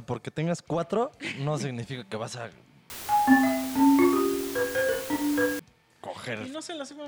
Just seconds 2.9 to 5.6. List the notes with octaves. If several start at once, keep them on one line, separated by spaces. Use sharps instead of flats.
G#5
C4
E5
C#4
F4
G4
B4
C5
A#4
D4
B4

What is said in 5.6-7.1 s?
coger y no se las iban